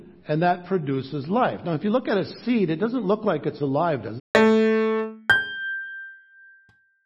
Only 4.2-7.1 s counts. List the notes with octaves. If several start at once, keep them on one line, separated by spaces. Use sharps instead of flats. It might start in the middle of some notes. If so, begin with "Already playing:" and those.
A3
G6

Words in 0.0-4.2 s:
and that produces life. Now if you look at a seed, it doesn't look like it's alive, does it?